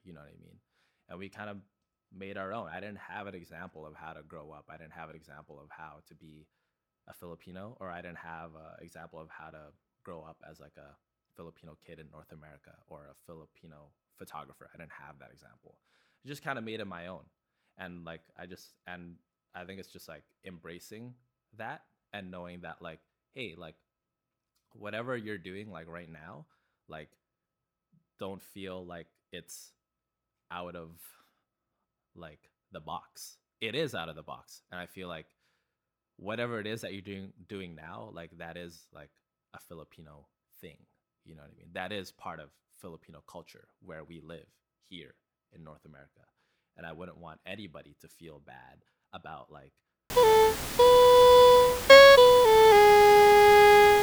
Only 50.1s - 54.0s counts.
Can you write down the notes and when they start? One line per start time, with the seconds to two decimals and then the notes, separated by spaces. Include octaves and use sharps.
50.16 B4
50.23 A4
50.80 B4
51.90 C#5
52.17 B4
52.45 A4
52.72 G#4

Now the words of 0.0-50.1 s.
You know what I mean? And we kind of made our own. I didn't have an example of how to grow up. I didn't have an example of how to be a Filipino, or I didn't have an example of how to grow up as like a Filipino kid in North America or a Filipino photographer. I didn't have that example. I just kind of made it my own. and like i just and i think it's just like embracing that and knowing that like hey like whatever you're doing like right now like don't feel like it's out of like the box. It is out of the box and i feel like whatever it is that you're doing doing now like that is like a filipino thing you know what i mean? That is part of filipino culture where we live here in north america and i wouldn't want anybody to feel bad about like